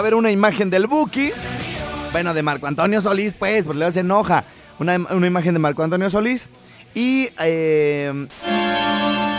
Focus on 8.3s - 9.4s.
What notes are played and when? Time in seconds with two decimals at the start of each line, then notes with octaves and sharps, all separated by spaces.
8.43 G#3 D4 F4 C#5 A5 G6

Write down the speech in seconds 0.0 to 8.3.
a haber una imagen del Buki. Bueno, de Marco Antonio Solís, pues, porque luego se enoja. Una, una imagen de Marco Antonio Solís. Y eh,